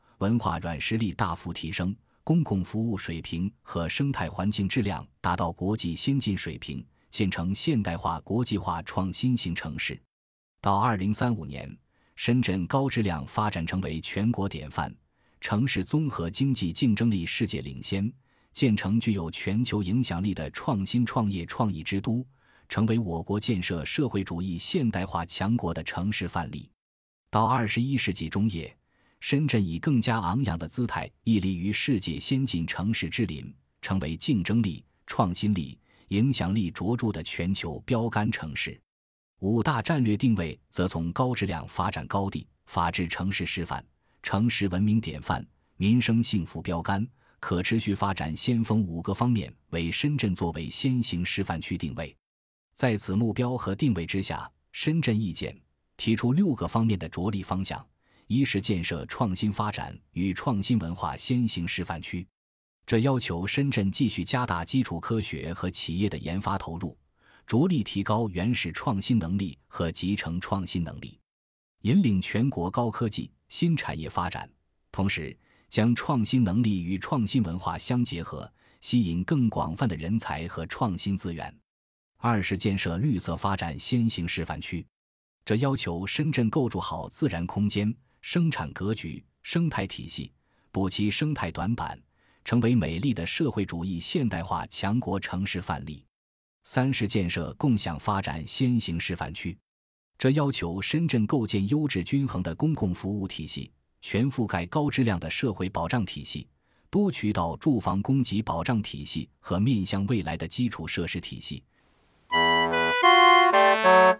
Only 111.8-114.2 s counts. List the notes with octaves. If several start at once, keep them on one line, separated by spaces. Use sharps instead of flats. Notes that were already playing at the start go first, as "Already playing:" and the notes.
E2 B5
B4
F4 F#4 C6
A3 G4 D5 C6
F#3 C#5